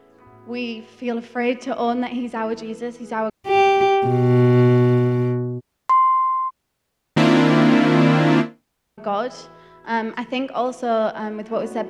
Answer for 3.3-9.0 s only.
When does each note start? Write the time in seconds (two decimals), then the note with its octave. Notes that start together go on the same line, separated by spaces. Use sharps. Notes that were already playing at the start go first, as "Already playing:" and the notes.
3.47 G4
4.07 B2
5.89 C6
7.16 D#3 A#3 C4 D4 E4 F4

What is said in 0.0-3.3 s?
we feel afraid to own that He's our Jesus, He's our